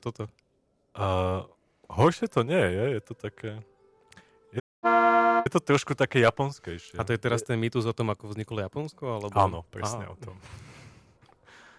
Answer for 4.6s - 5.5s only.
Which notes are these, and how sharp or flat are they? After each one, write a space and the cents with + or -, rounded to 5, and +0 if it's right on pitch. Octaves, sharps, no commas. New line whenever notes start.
A#3 +0 F4 -20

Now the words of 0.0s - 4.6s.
toto? A horšie to nie je, je to také... Je